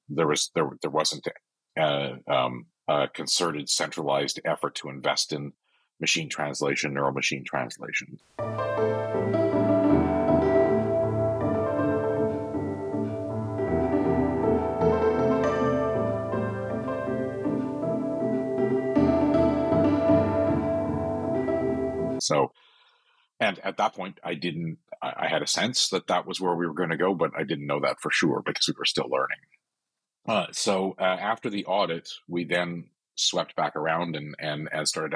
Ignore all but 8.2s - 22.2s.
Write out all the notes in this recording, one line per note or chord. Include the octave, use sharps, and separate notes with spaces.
A2 A3 D5
C5
A2 A3 A4
A2 G3 G4
E4
A2 G3 D4
D4
D4
E2 D3 G3 E4
E2 D3 G3 E4
G4
E4
A2 A3
A2 A3
G2 D3 A3 D5
A4
C5
G2 D3 A3 C5
A4
A4
G2 D3 A3 A4
G2 D3 A3 G4
A2 A3 D4
A2 A3
G4
E2 C3 E3 E4
G4
D4
E2 C3 E3 G4
E2 E3 A3 A4
E2 E3 A3 A4
C5
A4
C3 A3 A4
C5
D5
C3 A3
A2 G3
A2 G3 C5
C3 A3 D5
C5
C3 A3 G4
C3 E3 A3 D4
C3 E3 A3 E4
C3 A3 G4
C3 A3 G4
G4
E2 C3 A3 D4
E4
D4
E2 C3 A3 E4
G2 E3 A3 E4
D4
G2 E3 A3 D4
E2 D3 A3 E4
E2 D3 A3
C3 A3 E4
G4
E4
C3 A3 E4
C3 E3 A3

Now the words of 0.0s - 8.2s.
There was there there wasn't a, uh, um, a concerted, centralized effort to invest in machine translation, neural machine translation.